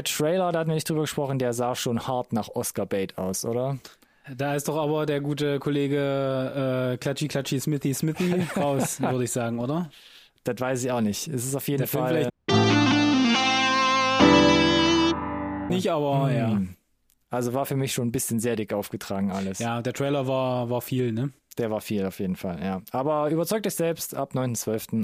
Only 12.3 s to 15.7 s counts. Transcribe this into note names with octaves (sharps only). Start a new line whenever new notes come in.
A1 A2 F3 G4
D4
C4
D4
C4
A#3
C4
E2 D3 G3 D4 E4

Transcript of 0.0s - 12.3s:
Trailer, da hatten wir nicht drüber gesprochen, der sah schon hart nach Oscar-Bait aus, oder? Da ist doch aber der gute Kollege äh, Klatschi Klatschi Smithy Smithy raus, würde ich sagen, oder? Das weiß ich auch nicht. Es ist auf jeden Der Film Fall. vielleicht